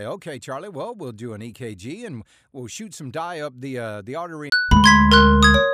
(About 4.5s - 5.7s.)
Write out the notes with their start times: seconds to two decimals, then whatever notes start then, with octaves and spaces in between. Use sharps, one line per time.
4.52 F#6
4.71 D2 G#3 B5
4.84 C6 G#6 B6
5.12 A#4 C6 F#6
5.43 D#6 G#6
5.54 C#5